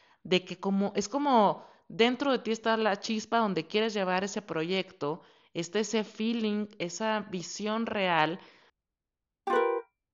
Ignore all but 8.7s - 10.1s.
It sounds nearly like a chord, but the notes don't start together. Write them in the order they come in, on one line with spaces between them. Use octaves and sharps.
G4 F4 B4 A#4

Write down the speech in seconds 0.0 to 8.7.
de que como es como dentro de ti está la chispa donde quieres llevar ese proyecto, está ese feeling, esa visión real